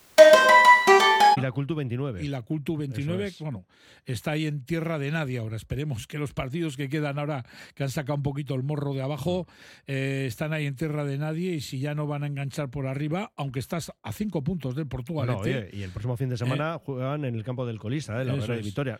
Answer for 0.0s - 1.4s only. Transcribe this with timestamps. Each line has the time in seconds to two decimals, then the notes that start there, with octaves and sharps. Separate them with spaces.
0.18 D#4
0.33 C5
0.49 B5
0.65 B5
0.87 G4
1.00 A4
1.20 G#5